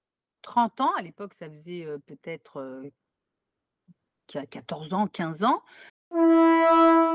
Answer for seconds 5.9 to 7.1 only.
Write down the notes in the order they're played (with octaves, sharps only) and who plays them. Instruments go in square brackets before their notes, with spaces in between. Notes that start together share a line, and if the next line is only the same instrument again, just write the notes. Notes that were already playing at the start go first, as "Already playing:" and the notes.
[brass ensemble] E4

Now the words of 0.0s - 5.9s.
30 ans, à l'époque ça faisait peut-être qui a 14 ans, 15 ans,